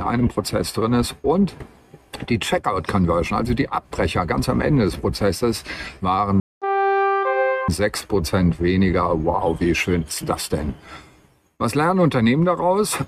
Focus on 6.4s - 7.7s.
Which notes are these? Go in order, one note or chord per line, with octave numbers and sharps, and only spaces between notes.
G4
C5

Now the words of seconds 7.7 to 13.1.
6% weniger. Wow, wie schön ist das denn? Was lernen Unternehmen daraus?